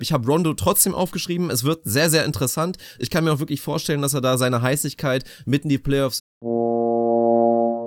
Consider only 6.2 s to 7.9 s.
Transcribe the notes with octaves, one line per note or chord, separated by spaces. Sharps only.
A#2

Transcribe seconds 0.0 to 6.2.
Ich habe Rondo trotzdem aufgeschrieben. Es wird sehr, sehr interessant. Ich kann mir auch wirklich vorstellen, dass er da seine Heißigkeit mitten in die Playoffs